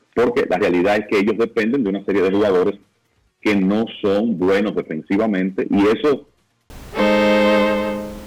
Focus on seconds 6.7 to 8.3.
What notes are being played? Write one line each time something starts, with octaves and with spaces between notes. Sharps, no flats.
G#3 D#4 A4 C5